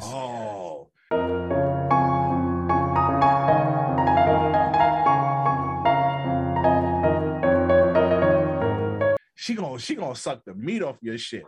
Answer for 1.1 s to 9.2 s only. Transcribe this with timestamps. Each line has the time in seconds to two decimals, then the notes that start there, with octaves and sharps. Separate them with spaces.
1.11 F2 A#4 D#5
1.50 C#3 C#5
1.90 F2 G#5 C#6
2.30 F2
2.69 C#3 G#5 C#6
2.96 A#5 D#6
3.09 C#3
3.21 G#5 C#6
3.48 D#3 D#5 G#5
3.88 F2
3.98 A#5
4.07 G#5
4.17 F5
4.27 D#3 A#4 D#5
4.54 D#5 G#5
4.66 D#3
4.74 G#5
4.80 F5 A#5
5.06 C#3 G#5 C#6
5.46 F2 G#5 C#6
5.85 C#3 F5 A#5
6.24 F2
6.56 A#5
6.64 F2 D#5 G#5
7.03 D#3 A#4 D#5
7.43 F2 C#5
7.70 C#5
7.83 F2
7.95 A#4 D#5
8.11 D#5
8.22 D#3 C#5
8.61 G#2 A#4
9.01 C#5